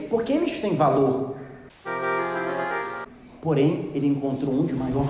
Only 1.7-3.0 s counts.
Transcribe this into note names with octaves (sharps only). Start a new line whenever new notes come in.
C3 F3 G4 A#4
G4 A#4
F4 G#4
E4 G4
C#4 F4
F4 G#4
G4 A#4
A#2 F3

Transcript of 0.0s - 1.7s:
porque eles têm valor.